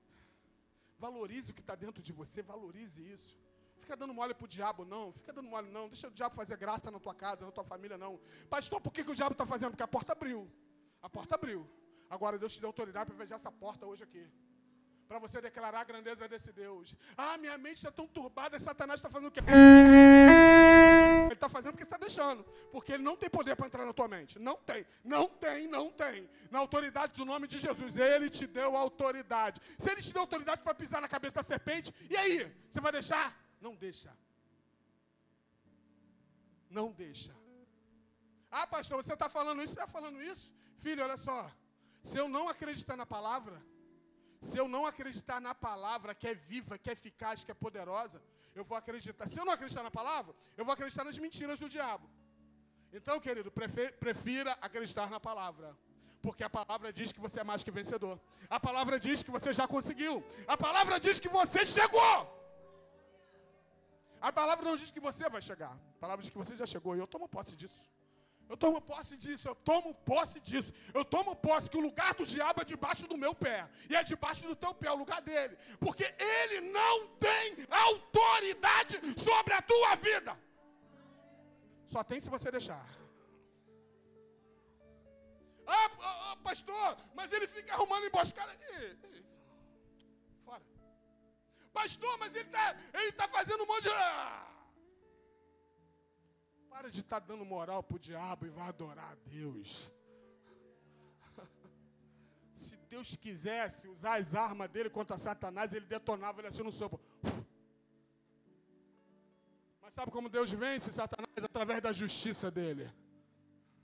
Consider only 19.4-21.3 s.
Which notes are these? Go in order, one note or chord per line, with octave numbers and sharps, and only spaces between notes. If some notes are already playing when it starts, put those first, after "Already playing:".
C#4
C#4
E4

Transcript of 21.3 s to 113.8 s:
Ele está fazendo porque está deixando. Porque ele não tem poder para entrar na tua mente. Não tem, não tem, não tem. Na autoridade do nome de Jesus, ele te deu autoridade. Se ele te deu autoridade para pisar na cabeça da serpente, e aí? Você vai deixar? Não deixa. Não deixa. Ah, pastor, você está falando isso? Está falando isso? Filho, olha só. Se eu não acreditar na palavra, se eu não acreditar na palavra que é viva, que é eficaz, que é poderosa, eu vou acreditar. Se eu não acreditar na palavra, eu vou acreditar nas mentiras do diabo. Então, querido, prefira acreditar na palavra. Porque a palavra diz que você é mais que vencedor. A palavra diz que você já conseguiu. A palavra diz que você chegou. A palavra não diz que você vai chegar. A palavra diz que você já chegou. E eu tomo posse disso. Eu tomo posse disso, eu tomo posse disso. Eu tomo posse que o lugar do diabo é debaixo do meu pé. E é debaixo do teu pé, o lugar dele. Porque ele não tem autoridade sobre a tua vida. Só tem se você deixar. Ah, ah, ah pastor, mas ele fica arrumando emboscada. Fora. Pastor, mas ele está ele tá fazendo um monte de. Para de estar tá dando moral para o diabo e vai adorar a Deus. Se Deus quisesse usar as armas dele contra Satanás, ele detonava ele assim no sopro. Mas sabe como Deus vence Satanás? Através da justiça dele.